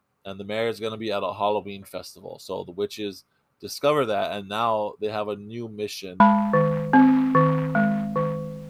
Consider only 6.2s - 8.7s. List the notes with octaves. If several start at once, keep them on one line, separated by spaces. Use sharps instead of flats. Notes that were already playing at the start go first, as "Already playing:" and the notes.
Already playing: G#3 A5 B5
D#3
C4
D#3
G#3
D#3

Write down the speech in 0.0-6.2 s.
and the mayor is going to be at a Halloween festival. So the witches discover that, and now they have a new mission.